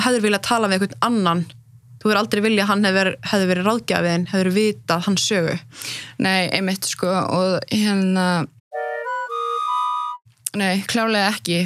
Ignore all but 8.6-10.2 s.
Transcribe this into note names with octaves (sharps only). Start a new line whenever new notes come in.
A#4 D5 D#5 F#5
C5 B5 F#6
A#4 D6 D#6
B5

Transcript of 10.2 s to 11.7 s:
nei, klálega ekki.